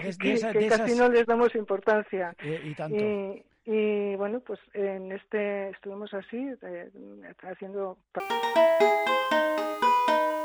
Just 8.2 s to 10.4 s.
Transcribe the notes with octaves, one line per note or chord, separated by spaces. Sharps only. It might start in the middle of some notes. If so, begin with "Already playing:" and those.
Already playing: G4
A#4
A#5
E4
G#4
C5
D#4
G#4
B4
D#4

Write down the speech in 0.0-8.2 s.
que, casi no les damos importancia. Eh, y tanto. Y bueno, pues en este estuvimos así, eh, haciendo,